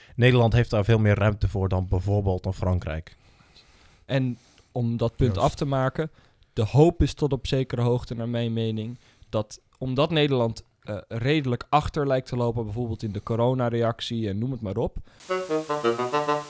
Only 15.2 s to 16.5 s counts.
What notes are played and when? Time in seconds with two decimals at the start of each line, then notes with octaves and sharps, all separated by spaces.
15.30 F#3
15.50 D#3
15.69 D3
15.84 A#2
15.98 B2
16.13 D3
16.28 D3